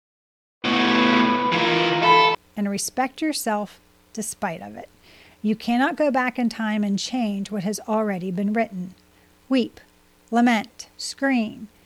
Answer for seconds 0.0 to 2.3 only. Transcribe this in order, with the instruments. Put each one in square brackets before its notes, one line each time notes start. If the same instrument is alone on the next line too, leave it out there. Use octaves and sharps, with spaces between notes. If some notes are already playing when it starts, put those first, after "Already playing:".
[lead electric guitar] A2 B3 [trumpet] B4
[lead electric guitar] E3 A#4 [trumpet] F4
[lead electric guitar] A4 [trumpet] B5